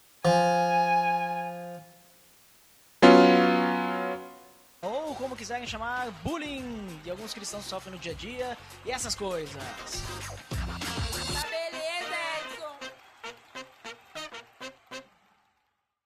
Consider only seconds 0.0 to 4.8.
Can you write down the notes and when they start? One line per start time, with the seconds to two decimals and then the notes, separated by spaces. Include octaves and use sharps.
0.25 F3 G#5
3.02 F#3 B3 C#4 F4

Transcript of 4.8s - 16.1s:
Ou como quiserem chamar, bullying, de alguns cristãos sofrem no dia a dia e essas coisas. Tá beleza, Edson!